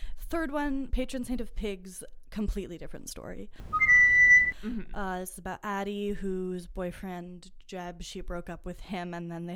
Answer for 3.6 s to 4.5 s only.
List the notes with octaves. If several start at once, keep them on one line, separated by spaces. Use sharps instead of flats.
D#6
C7
B6